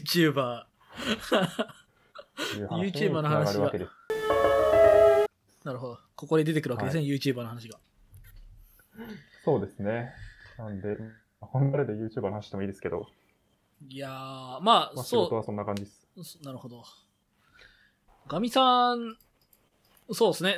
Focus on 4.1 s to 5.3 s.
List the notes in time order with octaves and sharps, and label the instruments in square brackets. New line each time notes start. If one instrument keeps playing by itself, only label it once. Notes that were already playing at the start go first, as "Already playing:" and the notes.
Already playing: [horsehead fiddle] A4
[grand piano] C#5
C#5
D#5
[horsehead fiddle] G#4 [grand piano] E5
[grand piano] D#5
E5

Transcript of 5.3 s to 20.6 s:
なるほど。ここで出てくるわけですね、YouTuber の話が。そうですね。なんで、この流れで YouTuber の話してもいいですけど、いやー、まあ、まあ仕そう、事はそんな感じです。そなるほど。ガミさん、そうですね。